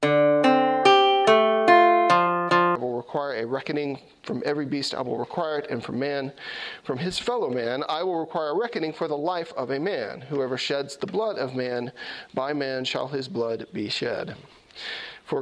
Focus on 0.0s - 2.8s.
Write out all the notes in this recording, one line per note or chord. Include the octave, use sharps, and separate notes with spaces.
D3
C4
G4
A3
F4
F3
F3